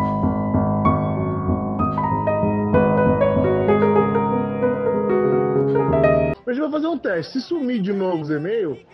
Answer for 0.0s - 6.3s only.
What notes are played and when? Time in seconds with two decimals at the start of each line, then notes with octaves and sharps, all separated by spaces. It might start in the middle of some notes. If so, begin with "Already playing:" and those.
Already playing: G#1 B5
0.23 G#1
0.54 G#1
0.85 G#1 C#6
1.17 F#2
1.48 G#1
1.79 G#1 D#6
1.98 B5
2.03 A#5
2.11 G#2
2.27 D#5
2.43 G#2
2.73 G#1 B4
2.97 B4
3.06 G#1
3.21 C#5
3.36 G#1
3.44 F#4
3.68 G#3 G#4
3.82 A#4
3.96 C#3 G#4
4.15 A#4
4.31 B3
4.61 B3 B4
4.74 B4
4.86 A#4
4.94 G#3
5.09 F#4
5.24 C#3
5.32 F#4
5.55 C#3
5.75 A#4
5.79 G#4
5.88 D#2 E5
6.04 D#5